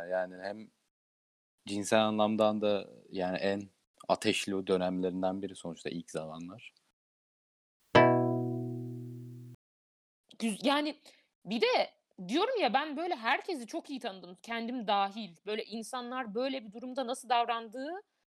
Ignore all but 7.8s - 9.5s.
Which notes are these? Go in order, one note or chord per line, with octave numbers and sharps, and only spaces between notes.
B2 E4